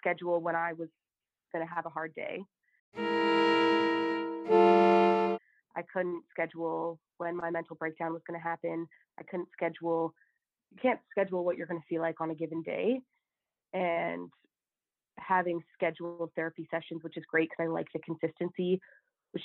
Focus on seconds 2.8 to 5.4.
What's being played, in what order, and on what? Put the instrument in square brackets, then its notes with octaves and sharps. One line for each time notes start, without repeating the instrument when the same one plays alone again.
[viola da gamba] G#3 E4 A#4
[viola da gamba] G3 F4 [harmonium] A4